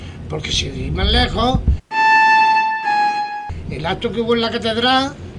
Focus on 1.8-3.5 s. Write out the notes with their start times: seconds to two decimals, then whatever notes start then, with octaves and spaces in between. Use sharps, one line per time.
1.94 A5
2.85 G#5